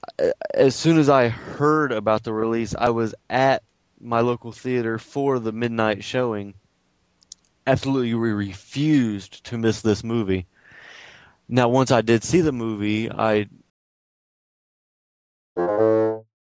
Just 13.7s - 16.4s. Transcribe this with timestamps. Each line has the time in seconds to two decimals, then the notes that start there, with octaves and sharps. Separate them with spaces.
15.57 F2
15.67 G#2
15.78 A2